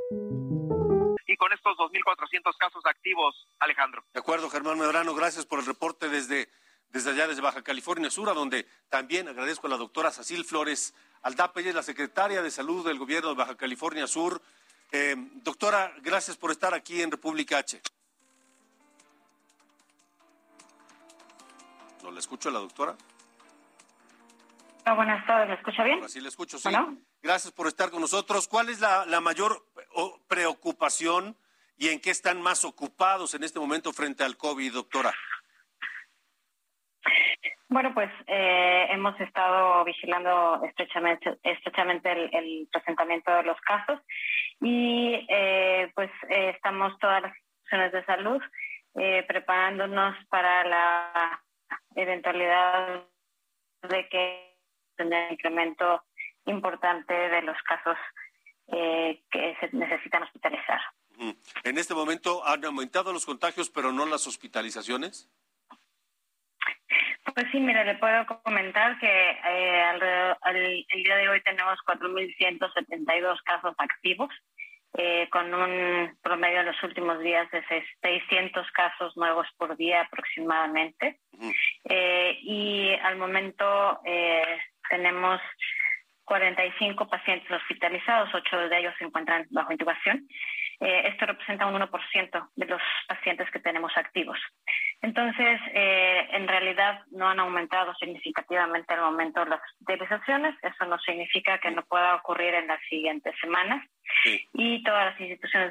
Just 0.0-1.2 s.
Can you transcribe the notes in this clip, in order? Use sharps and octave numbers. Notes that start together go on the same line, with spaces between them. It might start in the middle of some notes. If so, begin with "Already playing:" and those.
Already playing: B4
G#3
C3
D#3
E2 A4
G#4
G#3 G4
G#4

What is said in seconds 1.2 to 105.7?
y con estos 2.400 casos activos, Alejandro. De acuerdo, Germán Medrano, gracias por el reporte desde, desde allá, desde Baja California Sur, a donde también agradezco a la doctora Sacil Flores Aldape, ella es la secretaria de Salud del Gobierno de Baja California Sur. Eh, doctora, gracias por estar aquí en República H. ¿No la escucho a la doctora? Ah, buenas tardes, ¿me escucha bien? Así le escucho, sí. Gracias por estar con nosotros. ¿Cuál es la, la mayor preocupación y en qué están más ocupados en este momento frente al COVID, doctora? Bueno, pues eh, hemos estado vigilando estrechamente, estrechamente el, el presentamiento de los casos y eh, pues eh, estamos todas las instituciones de salud eh, preparándonos para la eventualidad de que un incremento importante de los casos eh, que se necesitan hospitalizar. En este momento han aumentado los contagios, pero no las hospitalizaciones. Pues sí, mire, le puedo comentar que eh, alrededor, el día de hoy tenemos 4.172 casos activos, eh, con un promedio en los últimos días de 600 casos nuevos por día aproximadamente. eh, y al momento eh, tenemos 45 pacientes hospitalizados, ocho de ellos se encuentran bajo intubación. Eh, esto representa un 1% de los pacientes que tenemos activos. Entonces, eh, en realidad no han aumentado significativamente al momento las hospitalizaciones. Eso no significa que no pueda ocurrir en las siguientes semanas. Sí. Y todas las instituciones